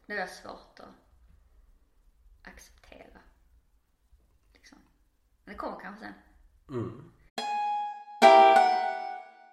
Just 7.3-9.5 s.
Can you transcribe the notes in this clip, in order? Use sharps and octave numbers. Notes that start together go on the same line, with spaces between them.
G#5
E4 G4 A#4 G5
F#5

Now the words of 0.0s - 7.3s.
Det är svårt att acceptera. Liksom. Men det kommer kanske sen. Mm.